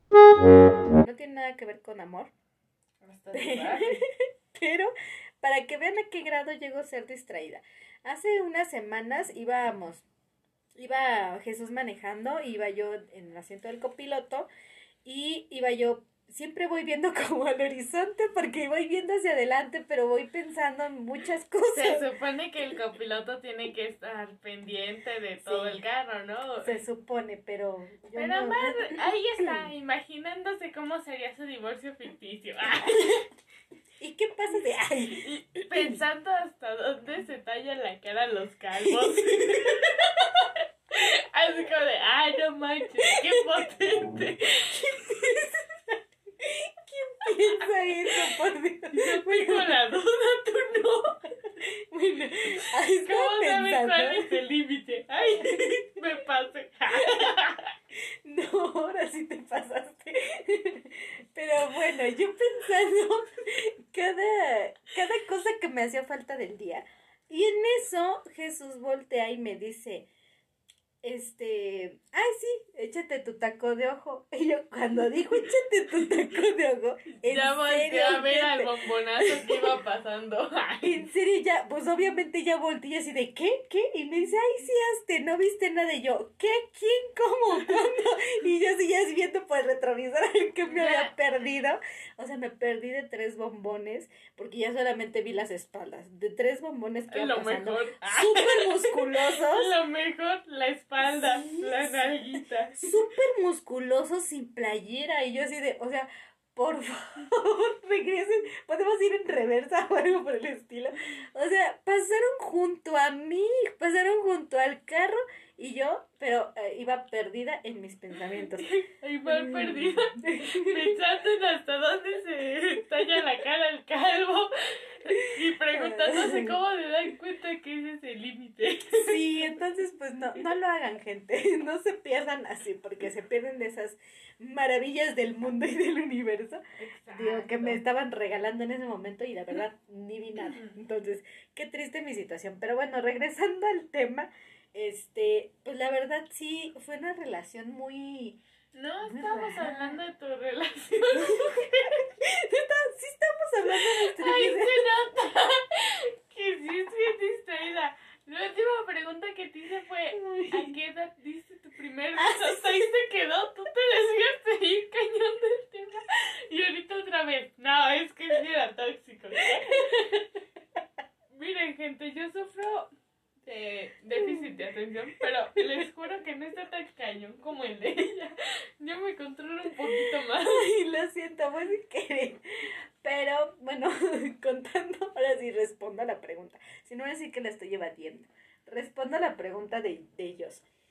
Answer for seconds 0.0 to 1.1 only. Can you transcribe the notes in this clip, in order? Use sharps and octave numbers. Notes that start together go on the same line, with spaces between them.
G#4
F#2
D#2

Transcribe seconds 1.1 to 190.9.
no tiene nada que ver con amor. Pero para que vean a qué grado llego a ser distraída. Hace unas semanas íbamos, iba Jesús manejando, iba yo en el asiento del copiloto y iba yo siempre voy viendo como al horizonte porque voy viendo hacia adelante, pero voy pensando en muchas cosas. Se supone que el copiloto tiene que estar pendiente de todo el carro, ¿no? Se supone, pero Pero ahí está, imaginándose cómo sería su divorcio ficticio. ¿Y qué pasa de ahí? Pensando hasta dónde se tallan la cara los calvos. Así como de, ay, no manches, qué potente. ¿Quién piensa eso, por Dios? Yo tengo la duda, tú no. Bueno, ¿cómo sabes cuál es el límite? Ay, me pasé. No, ahora sí te pasaste. Pero bueno, yo pensando cada, cada cosa que me hacía falta del día. Y en eso Jesús voltea y me dice, este, ay sí, échate tu taco de ojo. Y yo cuando dijo échate tu taco de ojo, en ya volteé a ver al bombonazo que iba pasando. en serio ya, pues obviamente ya volteé así de ¿qué? ¿Qué? Y me dice, ay sí, hazte, no viste nada. Y yo, ¿qué? ¿Quién? ¿Cómo? ¿Cuándo? Y yo seguía viendo por el retrovisor que me había perdido. O sea, me perdí de tres bombones porque ya solamente vi las espaldas. De tres bombones que Lo mejor. Súper musculosos. Lo mejor, la espalda espalda, la nalguita. Súper musculoso sin playera. Y yo así de, o sea, por favor, regresen. Podemos ir en reversa o algo por el estilo. O sea, pasaron junto a mí, pasaron junto al carro y yo, pero eh, iba perdida en mis pensamientos. Iba perdida, pensando en hasta dónde se talla la cara el calvo y preguntándose cómo le dan cuenta que ese es el límite. Sí, entonces pues no, no lo hagan gente, no se pierdan así, porque se pierden de esas maravillas del mundo y del universo. Digo, que me estaban regalando en ese momento y la verdad ni vi nada. Entonces, qué triste mi situación. Pero bueno, regresando al tema este, pues la verdad sí, fue una relación muy... No, estamos hablando de tu relación. sí, estamos hablando de nuestra Ay, se nota que sí es distraída. La última pregunta que te hice fue, ¿a qué edad diste tu primer beso? Hasta ahí se quedó, tú te desviaste ir cañón del tema. Y ahorita otra vez, no, es que sí era tóxico. Miren, gente, yo sufro de déficit de atención, pero les juro que no está tan cañón como el de ella. Yo me controlo un poquito más. Ay, lo siento, voy a querer. Pero, bueno, contando, ahora sí respondo a la pregunta. Si no, voy a decir que la estoy evadiendo. Respondo a la pregunta de, de ellos.